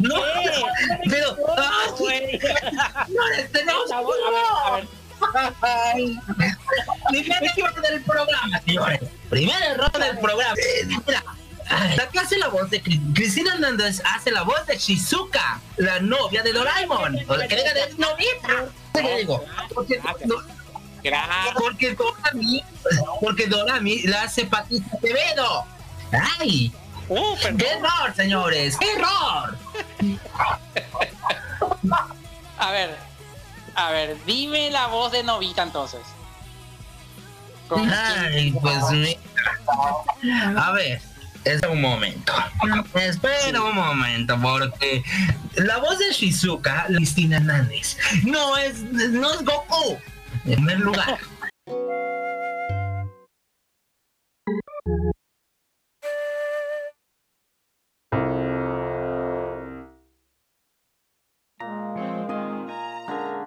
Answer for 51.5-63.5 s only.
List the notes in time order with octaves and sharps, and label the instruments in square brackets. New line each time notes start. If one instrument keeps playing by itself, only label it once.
[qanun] F#3 B3 C#4
[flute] F5
[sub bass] G2 [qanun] C5
[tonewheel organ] G3 A3 G#4 B5
D5
D#2 F3 G#4
[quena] D5
[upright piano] C2 [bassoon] F2
[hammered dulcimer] A#2 [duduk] G#3 [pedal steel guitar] A#5
[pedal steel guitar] F3 C#5 [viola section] C4
[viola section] D#3 [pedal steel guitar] C4 G#5 C6 [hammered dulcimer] F4 D#5 F5
[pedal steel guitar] G#5 [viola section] A#5
[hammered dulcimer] D3 C#4 E5 [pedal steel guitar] G#3 G#4 [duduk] A#4